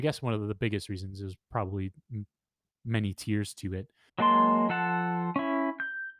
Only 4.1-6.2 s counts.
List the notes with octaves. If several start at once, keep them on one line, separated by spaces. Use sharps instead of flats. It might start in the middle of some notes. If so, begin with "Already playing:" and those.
F#3 G#3 A#3 A5 C6
F3 A4 F#5 A5
C#4 E4
G6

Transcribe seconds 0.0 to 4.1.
guess one of the biggest reasons is probably many tiers to it.